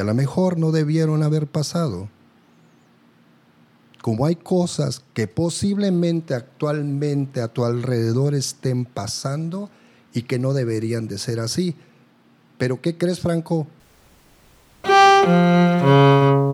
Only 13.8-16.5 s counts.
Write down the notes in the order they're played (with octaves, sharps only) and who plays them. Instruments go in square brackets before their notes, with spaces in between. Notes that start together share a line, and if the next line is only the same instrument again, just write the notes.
[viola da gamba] G4
F3
C#3